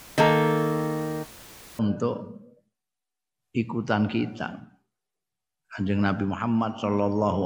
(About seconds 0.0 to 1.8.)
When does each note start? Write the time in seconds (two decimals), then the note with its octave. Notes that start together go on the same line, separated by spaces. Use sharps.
0.18 D#3 A#3 A4